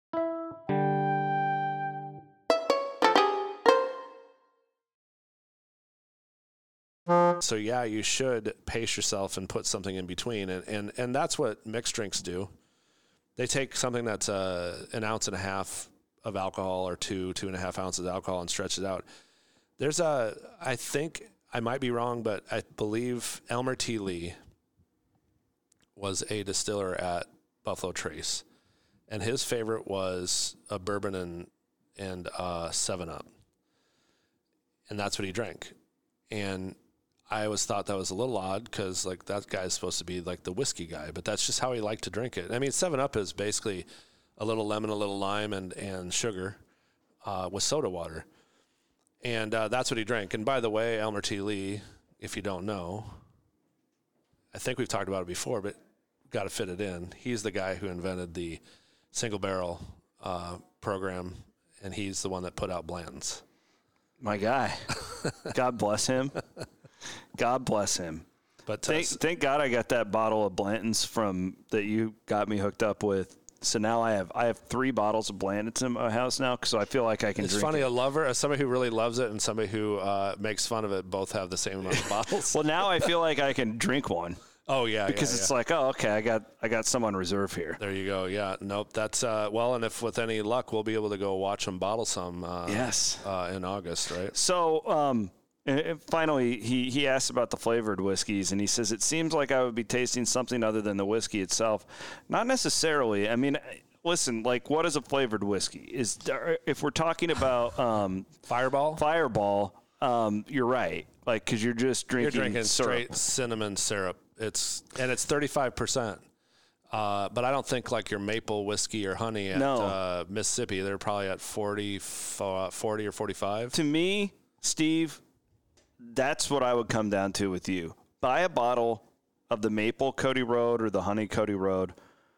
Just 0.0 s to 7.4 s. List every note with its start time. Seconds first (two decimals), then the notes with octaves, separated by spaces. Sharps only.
0.13 E4 E5
0.69 D3 G3 G5
2.50 E5
2.70 C#5
3.02 F3 A4
3.15 G4 G#4
3.66 A#4 C5
7.09 F3